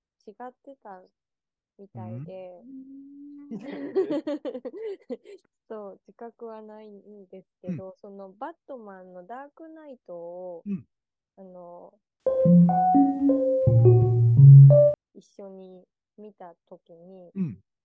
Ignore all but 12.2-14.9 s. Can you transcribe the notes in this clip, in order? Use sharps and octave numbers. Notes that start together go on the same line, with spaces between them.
C5
F3
F#5
C#4
C5
A#2
F#4
A#2
C#3
D5